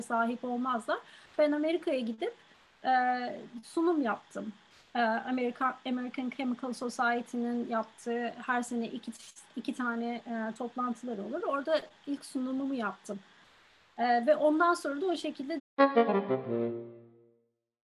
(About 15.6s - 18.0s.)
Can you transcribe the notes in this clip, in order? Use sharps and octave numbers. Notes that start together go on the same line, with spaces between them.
C#4
A#3
G#3
G3
C3
A#2